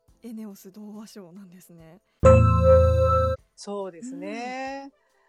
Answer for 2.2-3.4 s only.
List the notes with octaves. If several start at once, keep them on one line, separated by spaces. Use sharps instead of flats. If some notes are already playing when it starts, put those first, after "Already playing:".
E2 A2 C5 E6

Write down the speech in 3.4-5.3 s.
そうですね。